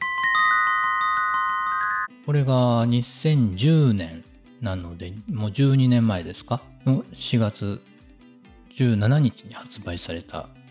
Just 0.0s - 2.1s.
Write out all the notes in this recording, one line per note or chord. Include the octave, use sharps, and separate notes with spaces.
C6 B6
C6
A#6
D#6 A#6
B6
F#6
C6
C6
D#6
F#6
C6
C6
D#6
G6
F#6 G#6
A6